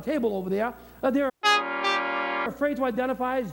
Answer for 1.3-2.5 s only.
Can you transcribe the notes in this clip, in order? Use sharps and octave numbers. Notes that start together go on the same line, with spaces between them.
G3 A#3 C#4 F4 G#4
G4